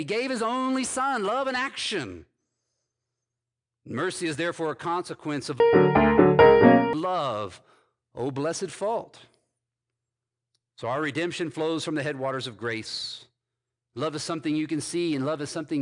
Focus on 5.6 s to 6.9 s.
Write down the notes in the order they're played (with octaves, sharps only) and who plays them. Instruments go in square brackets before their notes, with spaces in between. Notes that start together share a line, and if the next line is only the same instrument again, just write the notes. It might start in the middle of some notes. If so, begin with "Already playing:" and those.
Already playing: [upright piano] A#4
D3 F#3
D2
D3 F#3
C#2 A#4
B2 F#3 A#3 C#4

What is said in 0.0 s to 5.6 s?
He gave his only son. Love and action. Mercy is therefore a consequence of